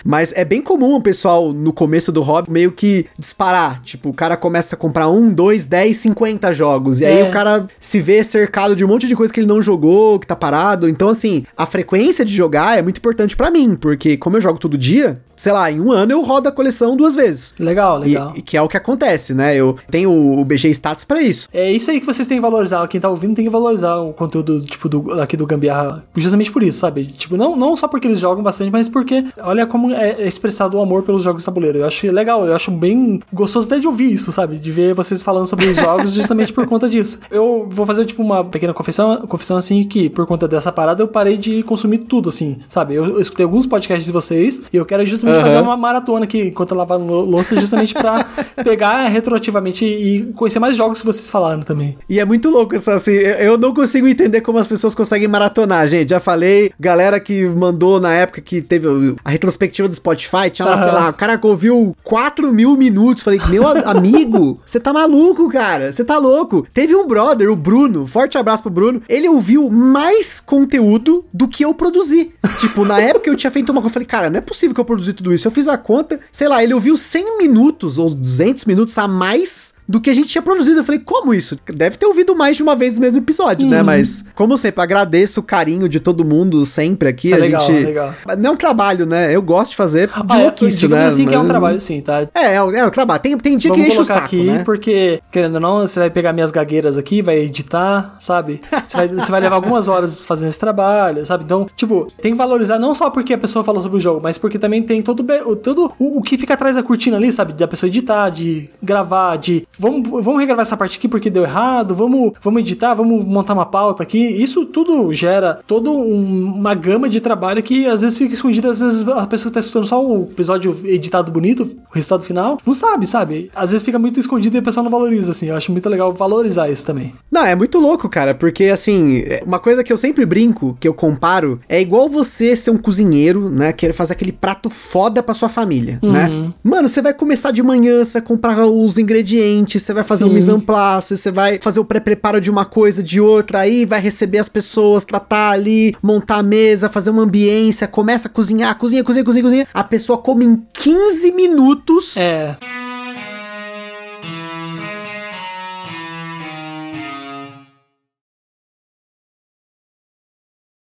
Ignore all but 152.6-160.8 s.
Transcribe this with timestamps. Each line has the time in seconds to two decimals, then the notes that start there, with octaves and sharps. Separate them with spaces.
152.61 B3
153.16 G#3
154.24 E3
154.78 G#3
155.05 G#3
155.32 F#3
155.86 E3
156.40 D#3
156.94 C#3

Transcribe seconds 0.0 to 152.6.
Mas é bem comum o pessoal no começo do hobby meio que disparar. Tipo, o cara começa a comprar um, dois, dez, cinquenta jogos. E é. aí o cara se vê cercado de um monte de coisa que ele não jogou, que tá parado. Então, assim, a frequência de jogar é muito importante para mim, porque como eu jogo todo dia, sei lá, em um ano eu rodo a coleção duas vezes. Legal, legal. E, que é o que acontece, né? Eu tenho o BG Status para isso. É isso aí que vocês têm que valorizar. Quem tá ouvindo tem que valorizar o conteúdo, tipo, do, aqui do Gambiarra. Justamente por isso, sabe? Tipo, não, não só porque eles jogam bastante, mas porque olha como é expressado o amor pelos jogos de tabuleiro. Eu acho legal, eu acho bem gostoso até de ouvir isso, sabe? De ver vocês falando sobre os jogos justamente por conta disso. Eu vou fazer, tipo, uma pequena confissão, confissão assim, que por conta dessa parada eu parei de consumir tudo, assim, sabe? Eu, eu escutei alguns podcasts de vocês e eu quero justamente uhum. fazer uma maratona aqui enquanto eu lavava louça, justamente pra pegar retroativamente e conhecer mais jogos que vocês falaram também. E é muito louco isso, assim, eu não consigo entender como as pessoas conseguem maratonar, gente. Já falei, galera que mandou na época que teve a retrospectiva do Spotify, tinha lá, uhum. sei lá, o cara ouviu 4 mil minutos. Falei, meu amigo, você tá maluco, cara, você tá louco. Teve um brother, o Bruno, forte abraço pro Bruno, ele ouviu mais conteúdo do que eu produzi. tipo, na época eu tinha feito uma coisa, eu falei, cara, não é possível que eu produzi tudo isso. Eu fiz a conta, sei lá, ele ouviu 100 minutos ou 200 minutos a mais do que a gente tinha produzido. Eu falei, como isso? Deve ter ouvido mais de uma vez o mesmo episódio, né? Uhum. Mas, como sempre, agradeço o carinho de todo mundo sempre aqui. Isso é a é legal, gente. Legal. Não é um trabalho, né? Eu gosto de fazer de ah, louquice, né? assim que é um trabalho, sim, tá? É, é, é um trabalho. Tem, tem dia Vamos que enche o saco, aqui, né? porque, querendo ou não, você vai pegar minhas gagueiras aqui, vai editar, sabe? Você vai, você vai levar algumas horas fazendo esse trabalho, sabe? Então, tipo, tem que valorizar não só porque a pessoa falou sobre o jogo, mas porque também tem todo, todo o, o que fica atrás da cortina ali, sabe? Da pessoa editar, de gravar, de vamos, vamos regravar essa parte aqui porque deu errado, vamos, vamos editar, vamos montar uma pauta aqui. Isso tudo gera toda um, uma gama de trabalho que às vezes fica escondida, às vezes a pessoa que tá escutando só o episódio editado bonito, o resultado final, não sabe, sabe? Às vezes fica muito escondido e a pessoa não valoriza, assim. Eu acho muito legal valorizar isso também. Não, é muito louco, cara, porque assim, uma coisa que eu sempre brinco, que eu comparo, é igual você ser um cozinheiro, né? Querer fazer aquele prato foda pra sua família, né? uhum. né? Mano, você vai começar de manhã, você vai comprar os ingredientes, você vai fazer Sim. um mise en place, você vai fazer o pré-preparo de uma coisa, de outra, aí vai receber as pessoas, tratar ali, montar a mesa, fazer uma ambiência, começa a cozinhar, cozinha, cozinha, cozinha, cozinha. A pessoa come em 15 minutos é.